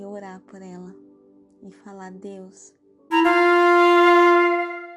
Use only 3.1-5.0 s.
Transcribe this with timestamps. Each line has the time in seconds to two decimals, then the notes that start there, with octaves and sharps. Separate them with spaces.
3.12 E4 A#5
3.25 F4 F5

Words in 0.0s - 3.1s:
orar por ela e falar: Deus,